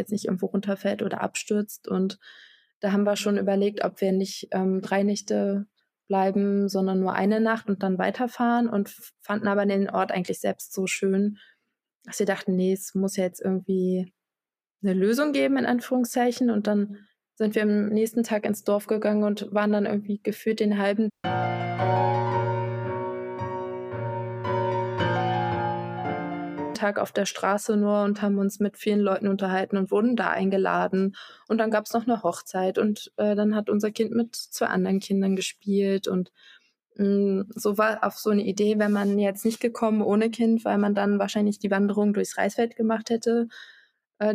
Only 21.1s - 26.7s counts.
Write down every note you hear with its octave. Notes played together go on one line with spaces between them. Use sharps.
A#2 F3 F#5
F5
F5
A#2 F#3 F#5
G#5
A#5
B5
A#2 F#3 A#5
B2 F#3
B2 F#3 A#5
A#2 F#3
A#2 F#3 B5
A#5
A#2 F3 A#5
F#5
G#5
A#2 F3 G#5
F#5
D3 F3 F5
F5
D3 A#5